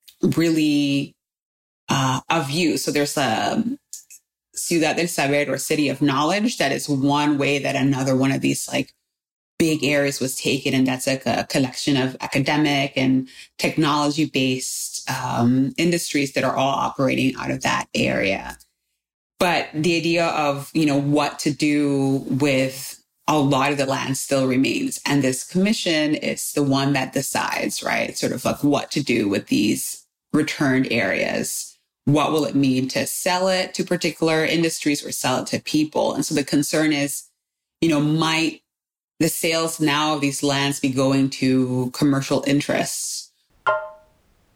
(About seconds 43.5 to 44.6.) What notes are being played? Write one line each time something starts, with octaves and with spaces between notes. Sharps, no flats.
D#5 A5 C6 F6